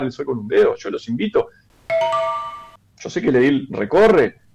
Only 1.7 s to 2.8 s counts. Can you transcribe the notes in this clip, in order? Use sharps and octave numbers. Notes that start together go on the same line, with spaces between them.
E5
A#5
D6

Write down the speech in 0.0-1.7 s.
el sol con un dedo. Yo los invito.